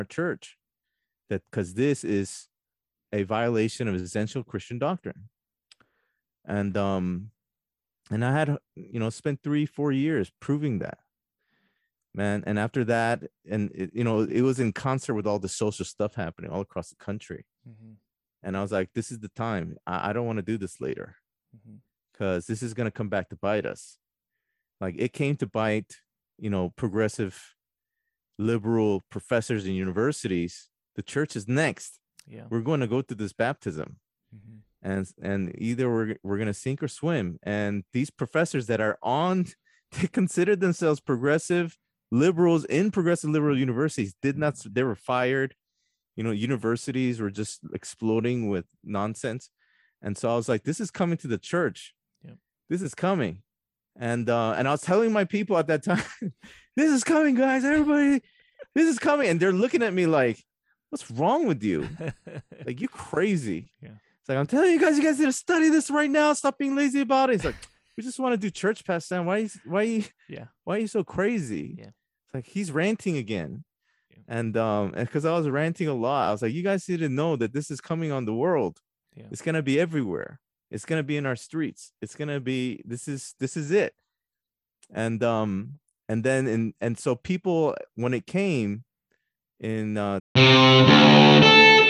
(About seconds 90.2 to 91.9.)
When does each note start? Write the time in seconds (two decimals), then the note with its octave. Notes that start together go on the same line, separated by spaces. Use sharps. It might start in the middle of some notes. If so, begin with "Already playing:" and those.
90.36 C3
90.87 D2
91.42 A4